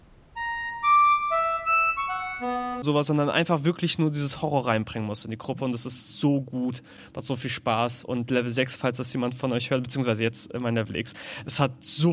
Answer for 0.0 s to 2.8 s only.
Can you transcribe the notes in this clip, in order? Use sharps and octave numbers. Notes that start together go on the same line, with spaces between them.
A#5
D6
E5
E6
C#6
F#5
B3